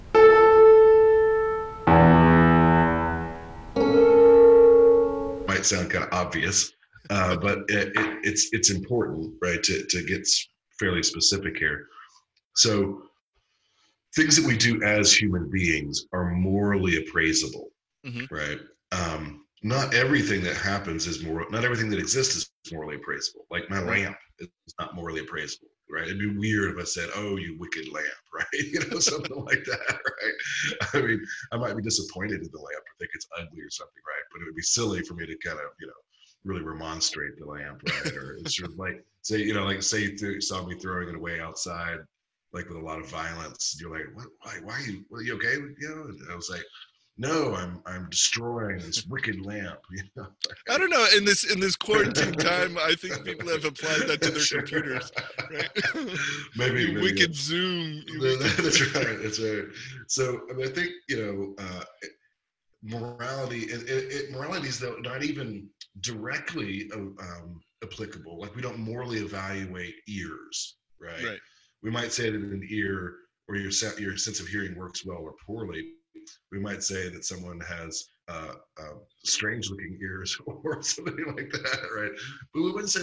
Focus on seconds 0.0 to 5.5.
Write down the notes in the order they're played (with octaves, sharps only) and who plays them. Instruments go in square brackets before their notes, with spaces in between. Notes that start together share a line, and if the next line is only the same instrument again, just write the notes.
[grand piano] A4
E2
[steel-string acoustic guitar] C#4 A4 [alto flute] A#4